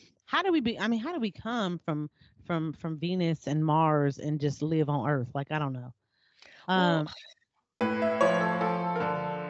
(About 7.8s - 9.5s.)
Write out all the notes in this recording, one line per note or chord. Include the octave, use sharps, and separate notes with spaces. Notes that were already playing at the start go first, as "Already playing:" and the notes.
A2 B4
E5
F3 C#5
A4
F3 A4
A#4
D3 A4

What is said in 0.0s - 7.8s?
how do we be? I mean, how do we come from from from Venus and Mars and just live on Earth? Like, I don't know. Um, Well,